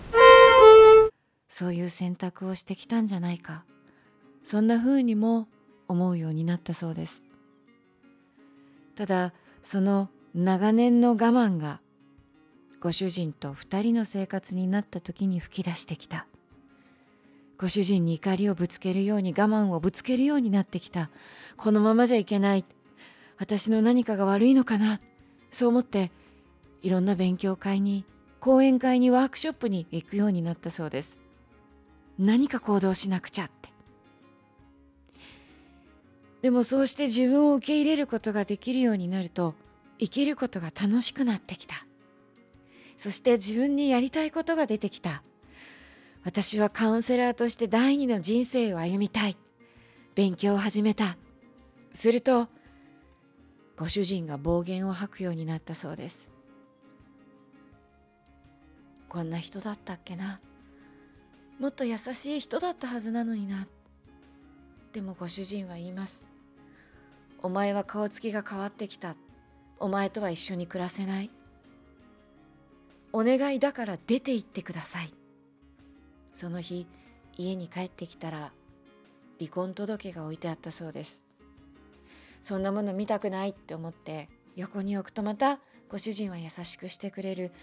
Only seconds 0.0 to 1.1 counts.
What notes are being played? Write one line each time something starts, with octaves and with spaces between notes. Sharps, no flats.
A#4 C5
A4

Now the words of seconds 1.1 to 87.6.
そういう選択をしてきたんじゃないか。そんな風にも思うようになったそうです。ただその長年の我慢がご主人と二人の生活になった時に吹き出してきた。ご主人に怒りをぶつけるように我慢をぶつけるようになってきた。このままじゃいけない。私の何かが悪いのかな？そう思っていろんな勉強会に講演会にワークショップに行くようになったそうです。何か行動しなくちゃって。でもそうして自分を受け入れることができるようになると生きることが楽しくなってきた。そして自分にやりたいことが出てきた。私はカウンセラーとして第二の人生を歩みたい。勉強を始めた。するとご主人が暴言を吐くようになったそうです。こんな人だったっけな。もっと優しい人だったはずなのにな。でもご主人は言います。お前は顔つきが変わってきた。お前とは一緒に暮らせない。お願いだから出て行ってください。その日家に帰ってきたら離婚届が置いてあったそうです。そんなもの見たくないって思って横に置くとまたご主人は優しくしてくれる。